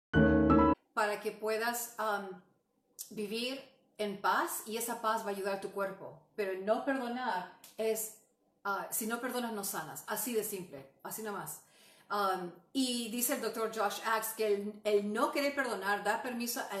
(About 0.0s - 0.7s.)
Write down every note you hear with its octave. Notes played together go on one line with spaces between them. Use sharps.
D#2 D#3 A3 C#4 F#6
D#3 A3 C#4 E6
B5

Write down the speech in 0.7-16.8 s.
para que puedas um, vivir en paz y esa paz va a ayudar a tu cuerpo. Pero no perdonar es, uh, si no perdonas no sanas, así de simple, así nomás. Um, y dice el doctor Josh Axe que el, no querer perdonar da permiso al